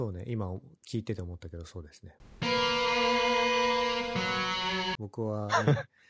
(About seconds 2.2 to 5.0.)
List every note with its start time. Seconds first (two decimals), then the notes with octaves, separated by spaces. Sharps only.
2.43 A#3 B4
4.16 F#3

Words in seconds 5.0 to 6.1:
僕は、ね、